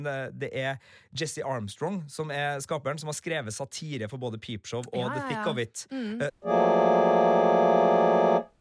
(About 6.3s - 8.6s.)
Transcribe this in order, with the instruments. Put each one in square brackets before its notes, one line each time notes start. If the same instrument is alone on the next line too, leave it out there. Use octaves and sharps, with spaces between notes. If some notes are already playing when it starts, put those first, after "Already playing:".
[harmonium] F3 F#3 A3 A#3 G#4 D5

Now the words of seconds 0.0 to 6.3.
det, det er Jesse Armstrong som er skaperen, som har skrevet satire for både Peepshow og Ja, The Thick ja. of It. Mm.